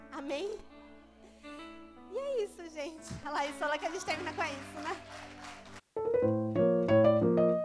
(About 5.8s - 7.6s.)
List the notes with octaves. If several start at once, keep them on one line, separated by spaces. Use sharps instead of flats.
A4
A#4
B4
A2 C5
F3 A#3 C#5
A2 C#5
D5
F3 A#3
D#5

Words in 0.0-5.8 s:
Amém? E é isso, gente. A Laís falou que a gente termina com isso, né?